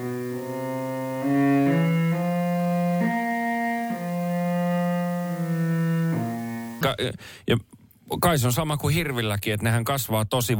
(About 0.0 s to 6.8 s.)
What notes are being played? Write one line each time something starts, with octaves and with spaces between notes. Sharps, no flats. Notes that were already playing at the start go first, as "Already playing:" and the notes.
Already playing: B2
C3
C#3
E3
F3
A#3
F3
E3
A#2